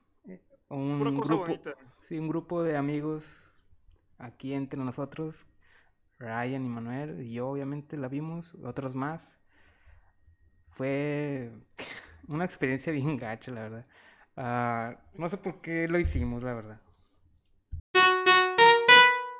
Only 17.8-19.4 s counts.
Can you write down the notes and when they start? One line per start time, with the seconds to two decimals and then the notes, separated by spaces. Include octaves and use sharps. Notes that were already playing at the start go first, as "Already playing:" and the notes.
17.95 F#4
18.26 F#4
18.58 A#4
18.89 B4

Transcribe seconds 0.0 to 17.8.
eh, Un grupo, bonita. Sí, un grupo de amigos aquí entre nosotros, Ryan y Manuel, y yo obviamente la vimos, otros más. Fue una experiencia bien gacha, la verdad. Ah, no sé por qué lo hicimos, la verdad.